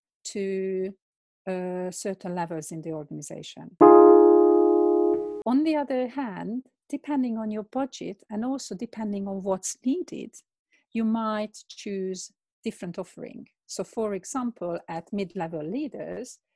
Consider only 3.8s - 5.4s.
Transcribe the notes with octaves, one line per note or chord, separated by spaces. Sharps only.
D#4 F4 G#4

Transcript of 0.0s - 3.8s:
to uh, certain levels in the organization.